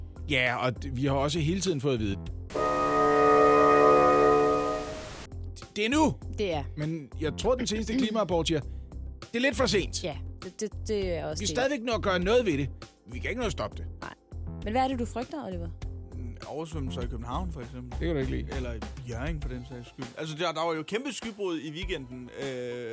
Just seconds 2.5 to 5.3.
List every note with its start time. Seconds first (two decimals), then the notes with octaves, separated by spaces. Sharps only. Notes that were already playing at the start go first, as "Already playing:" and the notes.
2.55 D2 D3 D#5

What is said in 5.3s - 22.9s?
"D- det er nu. Det er, Men jeg tror, den seneste klimarapport siger, det er lidt for sent. ja, det, det, det er også Vi er stadigvæk nå at gøre noget ved det. Vi kan ikke nå at stoppe det. Men hvad er det, du frygter, Oliver? Mm, Oversvømmelser i København, for eksempel. Det kan du ikke lide. Eller i Jørgen, for den sags skyld. Altså, der, der var jo kæmpe skybrud i weekenden øh,